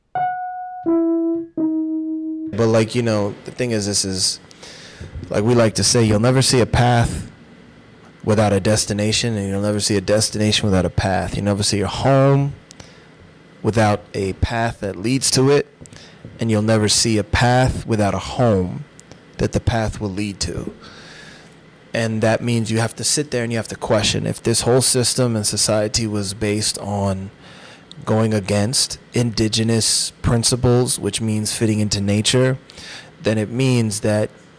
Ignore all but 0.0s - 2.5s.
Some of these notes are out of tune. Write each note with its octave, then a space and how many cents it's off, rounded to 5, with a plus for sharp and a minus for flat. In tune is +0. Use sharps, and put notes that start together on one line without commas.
F#5 -20
E4 +10
D#4 +30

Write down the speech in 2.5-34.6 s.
but like you know, the thing is, this is like we like to say, you'll never see a path without a destination, and you'll never see a destination without a path. You never see a home without a path that leads to it, and you'll never see a path without a home that the path will lead to. And that means you have to sit there and you have to question if this whole system and society was based on going against indigenous principles, which means fitting into nature, then it means that